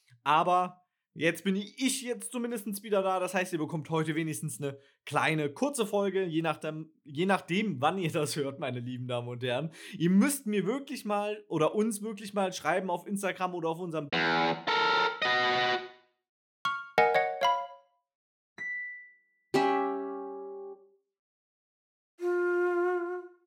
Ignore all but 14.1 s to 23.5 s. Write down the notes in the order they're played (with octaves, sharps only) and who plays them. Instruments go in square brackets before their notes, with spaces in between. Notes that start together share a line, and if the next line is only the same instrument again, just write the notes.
[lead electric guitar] E2
A4 A#4
F#4 D#5
[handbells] C#6 F6
A#4 D#5 F#5 G#5
C#5 D#5 F#5
C#5 F5 B5
[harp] B6
[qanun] G3 C#4 E5 [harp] G4
[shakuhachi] F4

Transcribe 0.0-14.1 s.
Aber Jetzt bin ich jetzt zumindest wieder da. Das heißt, ihr bekommt heute wenigstens eine kleine, kurze Folge, je nachdem, je nachdem, wann ihr das hört, meine lieben Damen und Herren. Ihr müsst mir wirklich mal oder uns wirklich mal schreiben auf Instagram oder auf unserem